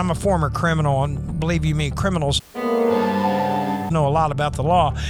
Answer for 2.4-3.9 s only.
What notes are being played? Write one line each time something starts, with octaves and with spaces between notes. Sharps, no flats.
A2 G#3 A#3 B3
G2 C5 A5
C#3 F#5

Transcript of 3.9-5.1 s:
know a lot about the law.